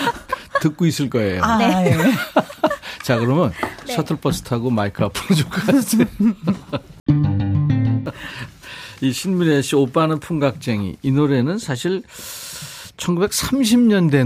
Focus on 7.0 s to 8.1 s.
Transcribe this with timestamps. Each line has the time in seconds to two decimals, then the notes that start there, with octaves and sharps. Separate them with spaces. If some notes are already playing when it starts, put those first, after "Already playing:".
7.08 D3 D4
7.23 G2
7.39 G2
7.54 D3
7.69 A2 C4
7.85 A2